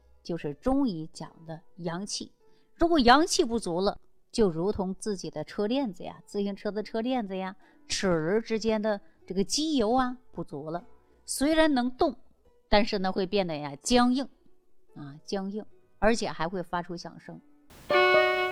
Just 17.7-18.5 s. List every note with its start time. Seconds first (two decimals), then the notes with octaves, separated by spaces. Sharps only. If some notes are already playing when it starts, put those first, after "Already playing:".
17.90 F#4 D5
18.14 D#5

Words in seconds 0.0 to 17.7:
就是中医讲的阳气。如果阳气不足了，就如同自己的车链子呀，自行车的车链子呀，齿轮之间的这个机油啊不足了，虽然能动，但是呢会变得呀僵硬，啊僵硬，而且还会发出响声。